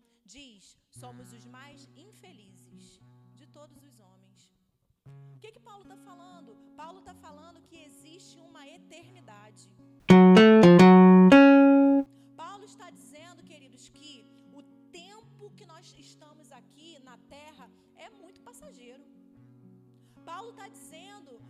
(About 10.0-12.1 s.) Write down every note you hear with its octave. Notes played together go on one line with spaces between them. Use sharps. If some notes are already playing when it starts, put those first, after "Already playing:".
F#3
A3
F3
F#3
C#4